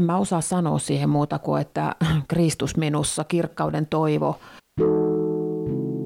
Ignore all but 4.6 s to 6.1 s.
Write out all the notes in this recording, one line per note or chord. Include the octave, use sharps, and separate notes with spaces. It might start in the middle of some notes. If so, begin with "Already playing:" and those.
E3 G#3 D#4 F#4 A4
C#3 G#3 C4 E4